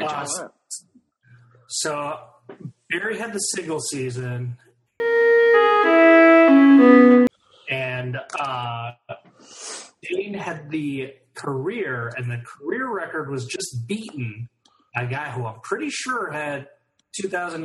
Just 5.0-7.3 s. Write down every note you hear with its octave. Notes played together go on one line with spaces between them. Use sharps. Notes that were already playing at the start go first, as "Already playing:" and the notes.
Already playing: A#4
G#4
E4
C#4
B3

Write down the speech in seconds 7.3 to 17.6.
and uh, Dayne had the career, and the career record was just beaten by a guy who I'm pretty sure had 2,000